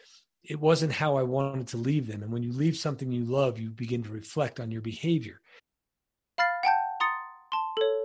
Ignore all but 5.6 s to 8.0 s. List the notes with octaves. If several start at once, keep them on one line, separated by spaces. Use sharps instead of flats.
F5 B5 F6 A6 C7
F#5 G5 A5 G6
A#5 C6 D#6 A6 C#7
A5 C6
A4 C#5